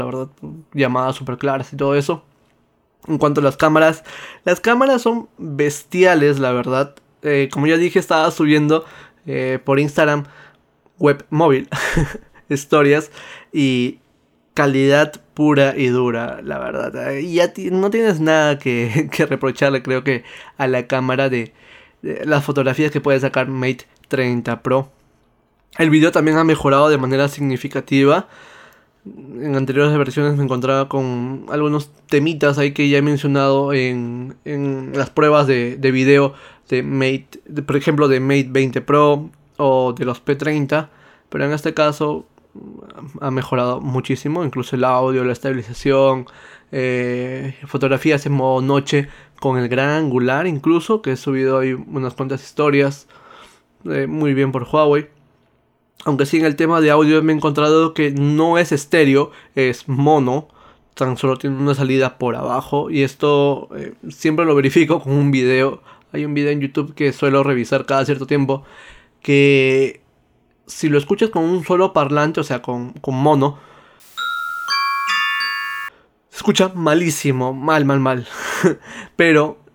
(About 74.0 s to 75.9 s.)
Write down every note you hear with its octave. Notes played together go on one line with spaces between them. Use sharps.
E6 F6
C#6 G#6 D7
D#6 A6 B6 C#7 D#7 F7
G#6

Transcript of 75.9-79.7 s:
se escucha malísimo, mal, mal, mal. Pero